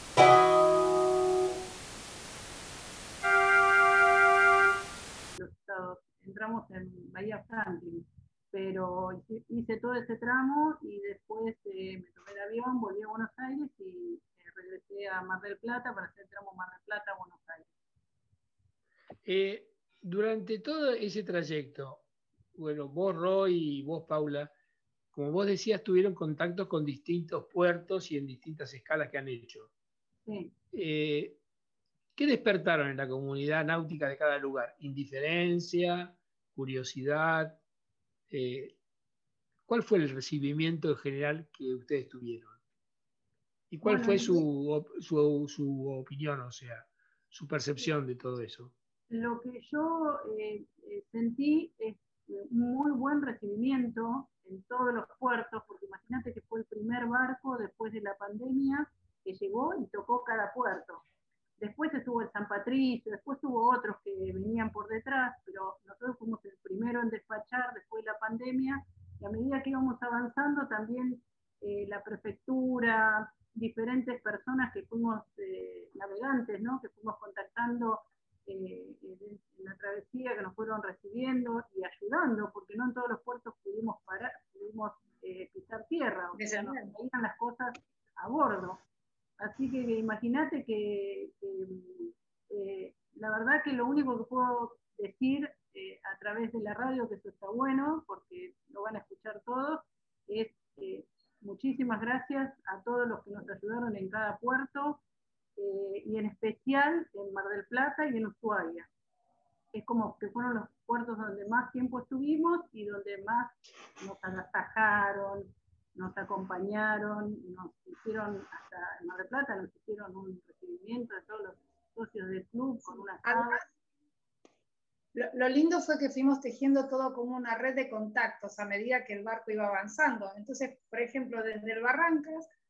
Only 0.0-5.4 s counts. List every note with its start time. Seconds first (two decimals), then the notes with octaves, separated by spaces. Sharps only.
0.17 E3 E4 F#4 D#5
3.23 G4 F5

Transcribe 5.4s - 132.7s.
los Estados. Entramos en Bahía Franklin pero hice todo ese tramo y después eh, me tomé el avión, volví a Buenos Aires y eh, regresé a Mar del Plata para hacer el tramo Mar del Plata a Buenos Aires. Eh, durante todo ese trayecto, bueno, vos Roy y vos Paula, como vos decías, tuvieron contactos con distintos puertos y en distintas escalas que han hecho. Sí. ¿Qué despertaron en la comunidad náutica de cada lugar? ¿Indiferencia? ¿Curiosidad? Eh, ¿cuál fue el recibimiento en general que ustedes tuvieron? ¿Y cuál fue su, su, opinión, o sea, su percepción de todo eso? Lo que yo eh, eh, sentí es un muy buen recibimiento en todos los puertos, porque imagínate que fue el primer barco después de la pandemia que llegó y tocó cada puerto. Después estuvo el San Patricio, después hubo otros que venían por detrás, pero nosotros fuimos el primero en despachar después de la pandemia y a medida que íbamos avanzando también eh, la prefectura, diferentes personas que fuimos eh, navegantes, ¿no? que fuimos contactando eh, en, la travesía, que nos fueron recibiendo y ayudando, porque no en todos los puertos pudimos parar, pudimos pisar tierra, o sea, nos las cosas a bordo. Así que imagínate que, eh, la verdad que lo único que puedo decir eh, a través de la radio, que eso está bueno, porque lo van a escuchar todos, es eh, muchísimas gracias a todos los que nos ayudaron en cada puerto, y en especial en Mar del Plata y en Ushuaia. Es como que fueron los puertos donde más tiempo estuvimos y donde más nos agasajaron, nos acompañaron, nos hicieron, hasta en Mar del Plata, nos hicieron un recibimiento de todos los socios del club con una sala. Lo, lindo fue que fuimos tejiendo todo como una red de contactos a medida que el barco iba avanzando. Entonces, por ejemplo, desde el Barrancas